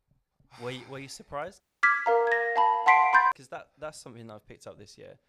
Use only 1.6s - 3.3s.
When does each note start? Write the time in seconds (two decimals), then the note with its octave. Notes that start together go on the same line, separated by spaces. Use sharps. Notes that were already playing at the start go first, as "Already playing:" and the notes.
1.83 D6 F6 G#6 B6
2.06 A#4 F5 A#5
2.27 G#6 A#6
2.56 F5 A5 B5
2.86 F#5 A5 C6 B6 C7 D7
3.13 B5 C6 G6 A6